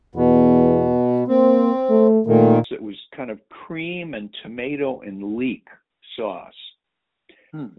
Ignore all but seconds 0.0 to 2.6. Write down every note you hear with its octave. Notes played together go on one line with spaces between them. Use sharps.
E2 B2
A#3 C4
A3
A#2 D#3 A3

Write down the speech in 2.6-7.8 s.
that was kind of cream and tomato and leek sauce. Hmm.